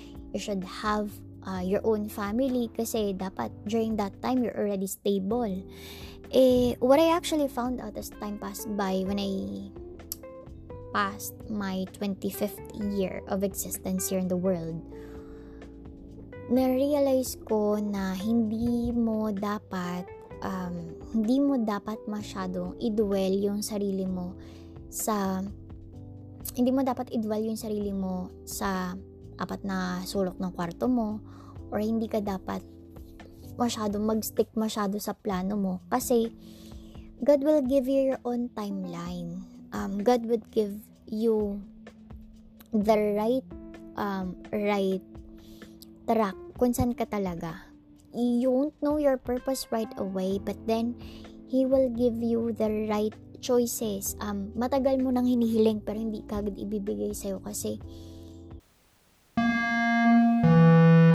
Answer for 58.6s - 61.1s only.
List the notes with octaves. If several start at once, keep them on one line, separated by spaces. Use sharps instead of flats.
A#3
E3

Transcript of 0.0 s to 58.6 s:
you should have uh, your own family. Kasi dapat during that time you're already stable. Eh what I actually found out as time passed by when I passed my 25th year of existence here in the world na-realize ko na hindi mo dapat um, hindi mo dapat masyadong i-dwell yung sarili mo sa hindi mo dapat i-dwell yung sarili mo sa apat na sulok ng kwarto mo or hindi ka dapat masyadong mag-stick masyado sa plano mo kasi God will give you your own timeline. Um, God would give you the right um, right track kung saan ka talaga you won't know your purpose right away but then He will give you the right choices. Um, matagal mo nang hinihiling pero hindi kagad ibibigay sa'yo kasi